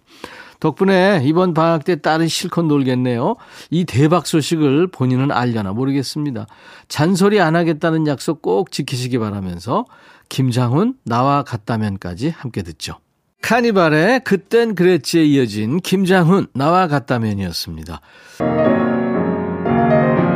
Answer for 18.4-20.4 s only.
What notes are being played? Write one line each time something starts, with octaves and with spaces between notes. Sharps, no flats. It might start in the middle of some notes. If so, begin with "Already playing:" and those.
Already playing: F2 C3 D#3 A#3 C#5 D#5 F5
D#5
A#2 F#3 C4 C#5
F#2 F3 G#3
D#2 C#3 F#3 A#3 F5
F5
D#5
C5
A#2 F3 C4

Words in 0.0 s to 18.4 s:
덕분에 이번 방학 때 딸이 실컷 놀겠네요. 이 대박 소식을 본인은 알려나 모르겠습니다. 잔소리 안 하겠다는 약속 꼭 지키시기 바라면서 김장훈 나와 같다면까지 함께 듣죠. 카니발의 그땐 그랬지에 이어진 김장훈 나와 같다면이었습니다.